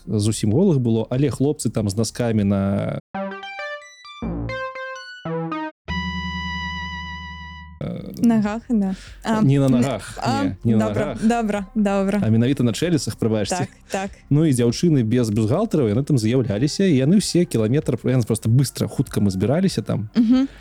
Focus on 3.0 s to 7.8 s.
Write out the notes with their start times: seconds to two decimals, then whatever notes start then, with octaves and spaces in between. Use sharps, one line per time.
3.14 G3
3.31 G4
3.43 G5
3.59 D5
3.82 B6
4.05 D6
4.22 A#1
4.49 C5
4.75 C5
4.96 F#6
5.25 E3
5.52 D#4
5.88 D#2 F3 F#3 B5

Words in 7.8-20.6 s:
нагах да. а, не на нагах а, не, не на добра, нагах добра добра а менавіта на чэлесах прыбачце так так. Ну і дзяўчыны без бюстгальтараў яны там з'яўляліся і яны ўсе кіламетр просто быстро хутка мы збіраліся там Угу.